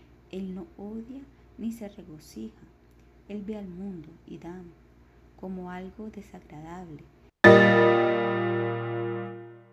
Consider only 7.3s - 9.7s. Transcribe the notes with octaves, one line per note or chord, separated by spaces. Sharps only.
A#2 G3 D#5 A6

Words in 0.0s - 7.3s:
él no odia ni se regocija. Él ve al mundo y Dam como algo desagradable,